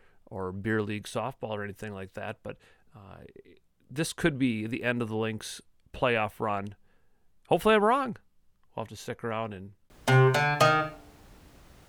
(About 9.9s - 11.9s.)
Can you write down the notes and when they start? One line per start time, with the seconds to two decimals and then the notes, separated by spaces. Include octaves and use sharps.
10.08 C3
10.34 D3
10.61 D#3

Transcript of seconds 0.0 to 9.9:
or beer league softball or anything like that. But uh, this could be the end of the Lynx playoff run. Hopefully, I'm wrong. We'll have to stick around and,